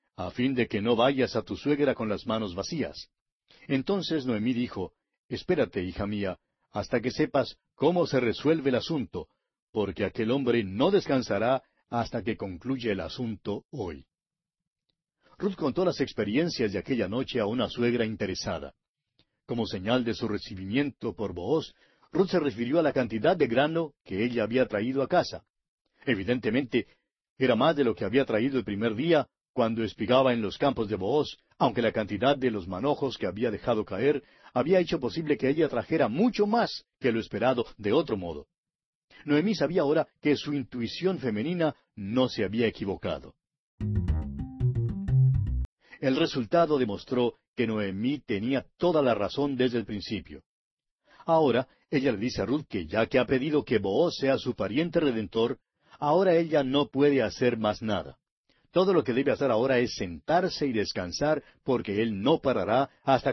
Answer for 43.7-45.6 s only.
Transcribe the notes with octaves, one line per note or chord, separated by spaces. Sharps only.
G#1
F2
D#2
C#2
C4
B2
A#2
G3
C3
G2
B1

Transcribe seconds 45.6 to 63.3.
El resultado demostró que Noemí tenía toda la razón desde el principio. Ahora ella le dice a Ruth que ya que ha pedido que Booz sea su pariente redentor, ahora ella no puede hacer más nada. Todo lo que debe hacer ahora es sentarse y descansar porque él no parará hasta